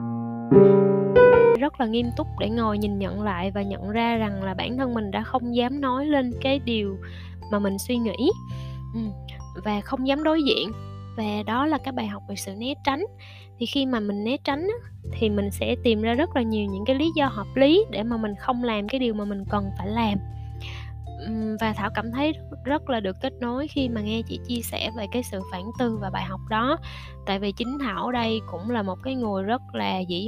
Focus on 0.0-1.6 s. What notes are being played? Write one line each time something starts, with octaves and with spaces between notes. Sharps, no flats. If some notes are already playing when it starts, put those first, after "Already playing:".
Already playing: A#2
C#3 G3
B4
A#4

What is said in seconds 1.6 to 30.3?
rất là nghiêm túc để ngồi nhìn nhận lại và nhận ra rằng là bản thân mình đã không dám nói lên cái điều mà mình suy nghĩ và không dám đối diện. Và đó là cái bài học về sự né tránh thì khi mà mình né tránh thì mình sẽ tìm ra rất là nhiều những cái lý do hợp lý để mà mình không làm cái điều mà mình cần phải làm. Và thảo cảm thấy rất là được kết nối khi mà nghe chị chia sẻ về cái sự phản tư và bài học đó. Tại vì chính thảo đây cũng là một cái người rất là dĩ